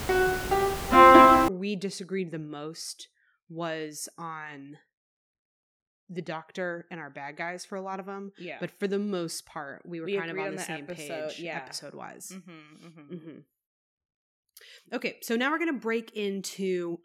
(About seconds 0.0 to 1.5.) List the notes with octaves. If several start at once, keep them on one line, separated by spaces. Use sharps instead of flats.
F#4
G4
C4 F4
E4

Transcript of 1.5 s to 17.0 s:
we disagreed the most was on the doctor and our bad guys for a lot of them. yeah. But for the most part, we were We kind of on on the the same episode, page, yeah. episode wise. Mhm, mhm. hmm Okay, so now we're going to break into